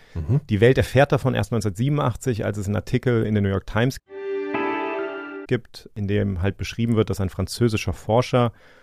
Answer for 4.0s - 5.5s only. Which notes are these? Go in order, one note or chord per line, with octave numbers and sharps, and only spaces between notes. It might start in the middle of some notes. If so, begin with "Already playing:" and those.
D4 G4
E4 G#4 A4
F6